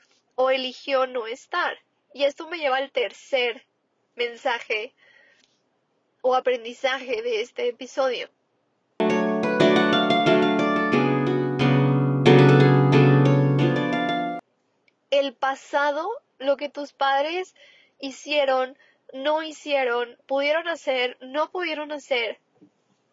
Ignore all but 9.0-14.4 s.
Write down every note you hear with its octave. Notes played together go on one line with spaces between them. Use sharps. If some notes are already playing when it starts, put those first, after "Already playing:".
Already playing: F#3 A3 D4
C#5
B4
F#3 A3 D4 D5
F#5
F5
F5
F#3 A3 D4 F5
F5
D5
A4
C#3 F#3 B3 D4 G#4
F#4
C#3 F#3 B3 D4
C#3 F#3 B3 D4 A4
B4
A4
G#4
C#3 F#3 B3 D4 A4
C#5
F3 B3 D4 C#5
D5
F5
F5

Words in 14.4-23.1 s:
el pasado, lo que tus padres hicieron, no hicieron, pudieron hacer, no pudieron hacer,